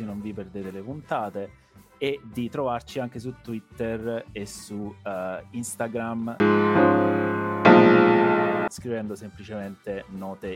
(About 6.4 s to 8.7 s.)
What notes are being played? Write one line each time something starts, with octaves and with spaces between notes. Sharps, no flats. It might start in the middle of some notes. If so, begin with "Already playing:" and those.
Already playing: G#2 F3 G#3
G#2 F3 G#3 C#4
B1 A#2 F3 G#3